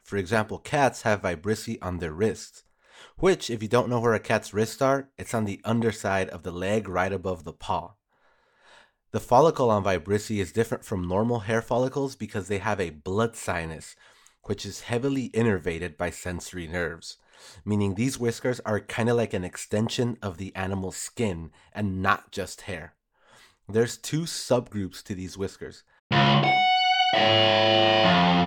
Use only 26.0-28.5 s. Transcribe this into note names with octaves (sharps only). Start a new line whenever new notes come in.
C#2
F#5
C#5 E5
F2